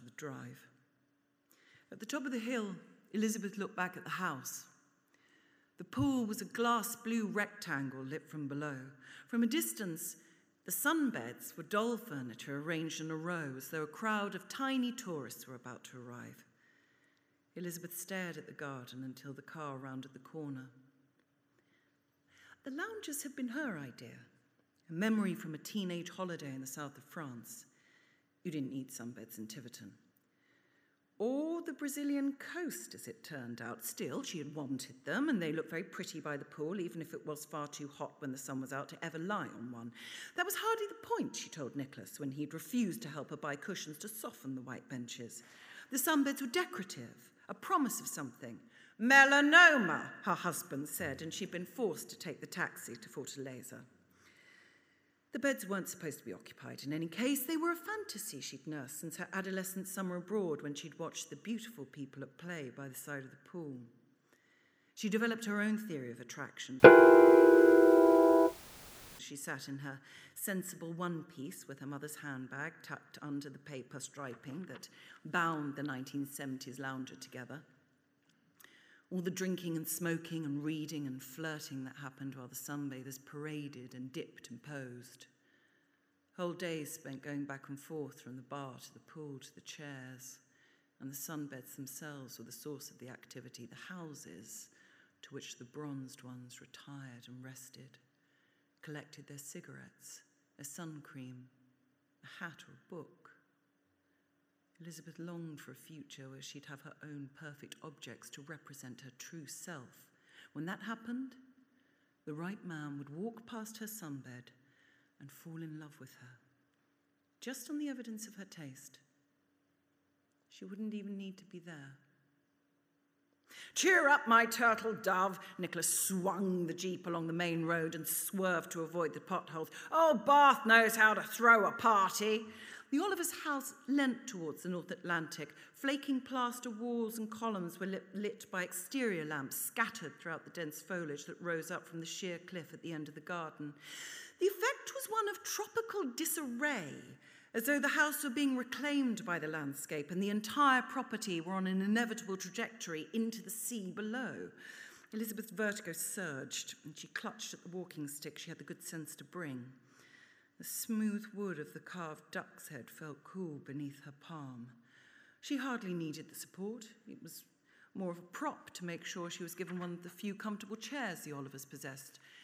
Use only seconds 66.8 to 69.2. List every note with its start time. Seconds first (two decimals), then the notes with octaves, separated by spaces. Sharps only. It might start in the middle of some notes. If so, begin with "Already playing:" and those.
66.84 E4 F4 G4 G#4 A#4 B4